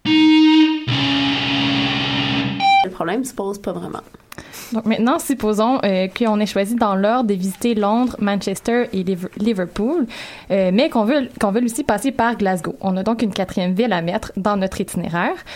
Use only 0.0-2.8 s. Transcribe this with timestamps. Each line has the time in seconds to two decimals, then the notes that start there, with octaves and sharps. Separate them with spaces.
0.06 D#4
0.87 C2 C#4
2.60 G5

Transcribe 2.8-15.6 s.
le problème se pose pas vraiment. Donc maintenant, supposons euh, qu'on ait choisi dans l'ordre de visiter Londres, Manchester et Liverpool, euh, mais qu'on veut aussi passer par Glasgow. On a donc une quatrième ville à mettre dans notre itinéraire.